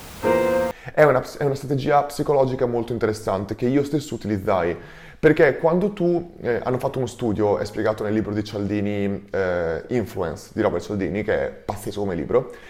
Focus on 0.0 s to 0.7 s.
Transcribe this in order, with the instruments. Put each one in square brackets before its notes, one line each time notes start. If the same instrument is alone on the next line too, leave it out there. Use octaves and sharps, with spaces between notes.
[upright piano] E2 E3 A#3 F4 A#4 [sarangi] C5